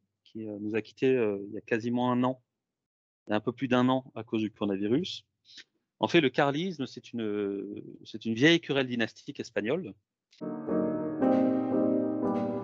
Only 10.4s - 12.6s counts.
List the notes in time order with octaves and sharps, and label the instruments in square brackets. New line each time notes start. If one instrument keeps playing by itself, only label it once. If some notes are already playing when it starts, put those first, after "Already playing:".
Already playing: [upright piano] D3 F#3 A#3 D#4
D3 F#3 A#3 D#4
A#2 G3 C4 D#4
A#2 G3 C4 D#4
A#2 G3 B3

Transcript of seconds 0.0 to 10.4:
qui nous a quittés il y a quasiment un an un peu plus d'un an à cause du coronavirus. En fait, le carlisme, c'est une, c'est une vieille querelle dynastique espagnole.